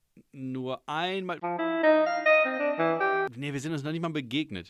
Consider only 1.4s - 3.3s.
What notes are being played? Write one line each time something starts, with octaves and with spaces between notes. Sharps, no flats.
F3
E4
D#4
F5
D#5
C4
D4
E3
G4